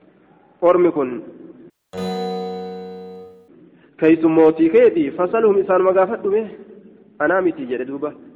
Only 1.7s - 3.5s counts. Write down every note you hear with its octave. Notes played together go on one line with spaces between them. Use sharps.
F#2 B3